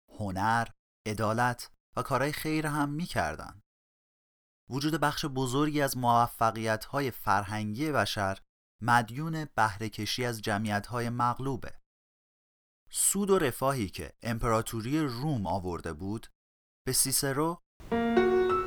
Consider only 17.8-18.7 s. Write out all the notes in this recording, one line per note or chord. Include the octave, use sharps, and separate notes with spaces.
A#3
F#4
E6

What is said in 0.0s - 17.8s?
هنر، عدالت و کارهای خیر هم می‌کردن. وجود بخش بزرگی از موفقیت های فرهنگی بشر مدیون بهرهکشی از جمعیت های مغلوبه. سود و رفاهی که امپراتوری روم آورده بود به سیسرو،